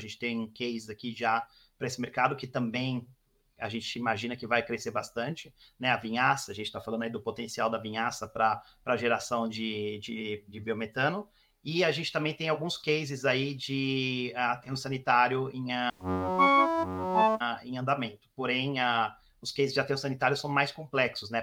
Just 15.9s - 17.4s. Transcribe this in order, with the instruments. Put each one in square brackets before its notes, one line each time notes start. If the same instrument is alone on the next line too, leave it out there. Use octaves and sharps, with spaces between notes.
[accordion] F#2
F#3
[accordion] C#4 [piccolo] C#6
[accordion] E4
F#2
F#3
[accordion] A3 [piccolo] A5